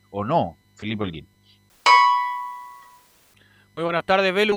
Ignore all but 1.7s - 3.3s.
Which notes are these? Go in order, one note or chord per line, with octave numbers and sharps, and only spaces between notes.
B5 C#6